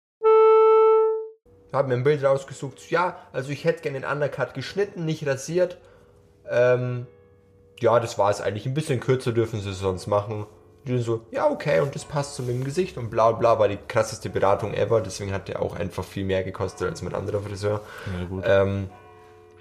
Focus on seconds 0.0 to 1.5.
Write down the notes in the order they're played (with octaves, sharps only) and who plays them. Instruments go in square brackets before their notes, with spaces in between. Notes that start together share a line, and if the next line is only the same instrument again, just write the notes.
[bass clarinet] A4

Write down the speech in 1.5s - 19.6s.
habe mir ein Bild rausgesucht, ja, also ich hätte gerne den Undercut geschnitten, nicht rasiert. Ähm, ja, das war es eigentlich. Ein bisschen kürzer dürfen sie sonst machen. Die dann so, ja, okay, und das passt zu meinem Gesicht und bla bla, war die krasseste Beratung ever. Deswegen hat der auch einfach viel mehr gekostet als mein anderer Friseur. Ja, gut. Ähm,